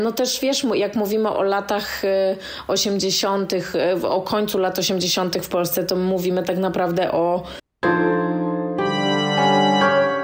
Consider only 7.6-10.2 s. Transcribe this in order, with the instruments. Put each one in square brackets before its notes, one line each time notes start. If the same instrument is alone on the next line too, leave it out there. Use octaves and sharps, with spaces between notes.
[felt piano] F3 G#6 [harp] D4 D#4 A4 [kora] C5
[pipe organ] D3 G3 B5 [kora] G4
[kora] C#4 [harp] F#5
[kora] C#5 [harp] D6 F6 G6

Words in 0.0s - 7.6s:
No też wiesz, jak mówimy o latach 80., y, y, o końcu lat 80. w Polsce, to mówimy tak naprawdę o,